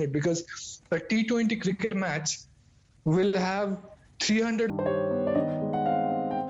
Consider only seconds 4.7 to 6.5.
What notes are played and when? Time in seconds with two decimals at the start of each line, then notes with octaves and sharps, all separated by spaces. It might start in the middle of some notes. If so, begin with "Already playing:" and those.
Already playing: G2 D#3 G3
4.79 C5
4.86 G3 C#5
5.11 B3
5.27 D5
5.35 D#3 D#5
5.61 G#3
5.73 F#5
5.86 C4 F5
6.10 C4
6.31 G5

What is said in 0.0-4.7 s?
it? Because a t20 cricket match will have 300